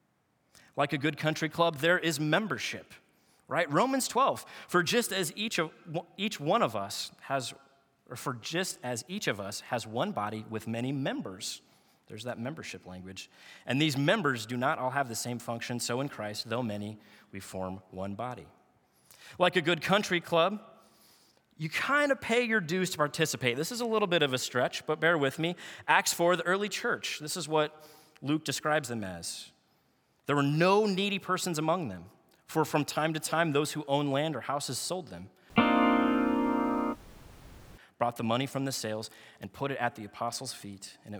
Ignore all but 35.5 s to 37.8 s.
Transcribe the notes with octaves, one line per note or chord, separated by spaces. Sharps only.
A#3 C4 D4 D#4 F4